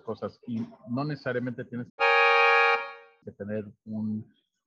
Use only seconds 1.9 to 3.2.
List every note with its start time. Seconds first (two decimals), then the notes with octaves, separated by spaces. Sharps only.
2.00 A#4 C#5 G5 G#5 D#6 F6